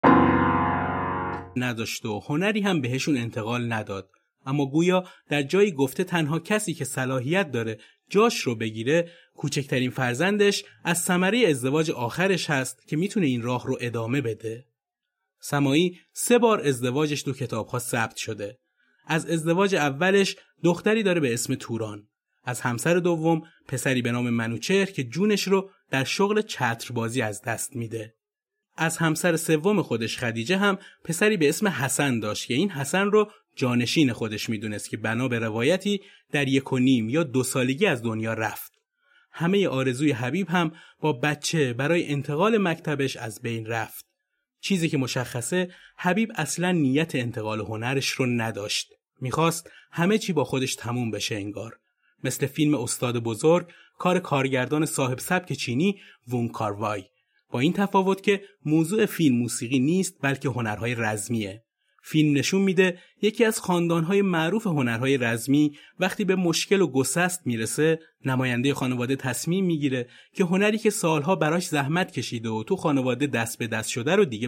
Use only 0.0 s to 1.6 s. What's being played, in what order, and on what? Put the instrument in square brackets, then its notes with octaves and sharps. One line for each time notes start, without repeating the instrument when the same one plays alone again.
[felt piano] C#2 F#2 E3 B3 C4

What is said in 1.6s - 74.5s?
نداشت و هنری هم بهشون انتقال نداد. اما گویا در جایی گفته تنها کسی که صلاحیت داره جاش رو بگیره کوچکترین فرزندش از ثمره ازدواج آخرش هست که می‌تونه این راه رو ادامه بده. سمایی سه بار ازدواجش تو کتابها ثبت شده. از ازدواج اولش دختری داره به اسم توران. از همسر دوم پسری به نام منوچهر که جونش رو در شغل چتربازی از دست میده. از همسر سوم خودش خدیجه هم پسری به اسم حسن داشت که این حسن رو جانشین خودش می‌دونست که بنا به روایتی در یک و نیم یا دو سالگی از دنیا رفت. همه آرزوی حبیب هم با بچه برای انتقال مکتبش از بین رفت. چیزی که مشخصه حبیب اصلا نیت انتقال هنرش رو نداشت. می‌خواست همه چی با خودش تموم بشه انگار. مثل فیلم استاد بزرگ کار کارگردان صاحب سبک چینی وون کاروای. با این تفاوت که موضوع فیلم موسیقی نیست بلکه هنرهای رزمیه. فیلم نشون میده یکی از خاندانهای معروف هنرهای رزمی وقتی به مشکل و گسست می‌رسه نماینده خانواده تصمیم می‌گیره که هنری که سالها براش زحمت کشیده و تو خانواده دست به دست شده رو دیگه